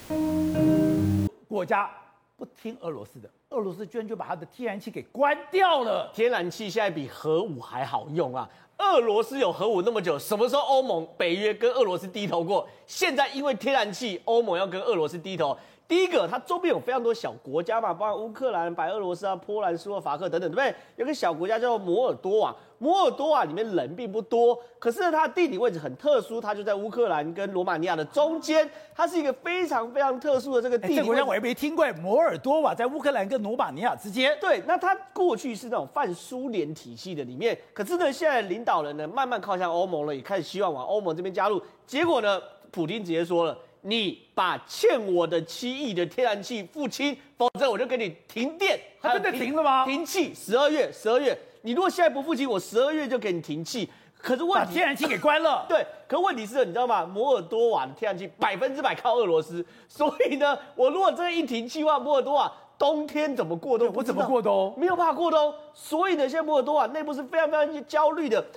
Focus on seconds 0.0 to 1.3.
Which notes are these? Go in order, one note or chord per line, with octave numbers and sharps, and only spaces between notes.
F2 D#4
C#3 E3 G3 D#4
G2